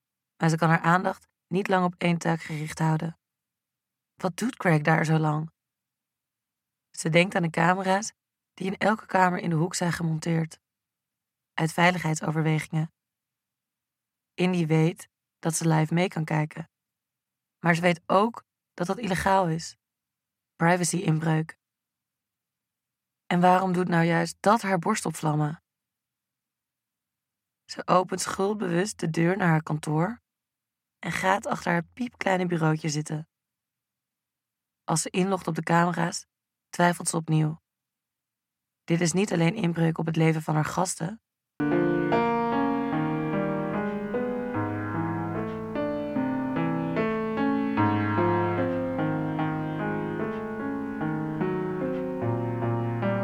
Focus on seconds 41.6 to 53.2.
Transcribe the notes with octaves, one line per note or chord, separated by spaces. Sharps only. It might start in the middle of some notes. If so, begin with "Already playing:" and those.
Already playing: D3 A#3
F3
A#3
C#4
D#3
G3
G#3
B3
G#2
E3
A3
D4
C3
E3
A3
C#4
G#2
F3
C4
D#3
D#3
G#3
A3
C#4
D#3
F#3
C4
A#2
A#2
G3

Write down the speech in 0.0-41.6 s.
maar ze kan haar aandacht niet lang op één taak gericht houden. Wat doet Greg daar zo lang? Ze denkt aan de camera's die in elke kamer in de hoek zijn gemonteerd. Uit veiligheidsoverwegingen. Indy weet dat ze live mee kan kijken. Maar ze weet ook dat dat illegaal is. Privacy-inbreuk. En waarom doet nou juist dat haar borst opvlammen? Ze opent schuldbewust de deur naar haar kantoor en gaat achter haar piepkleine bureautje zitten. Als ze inlogt op de camera's, twijfelt ze opnieuw. Dit is niet alleen inbreuk op het leven van haar gasten,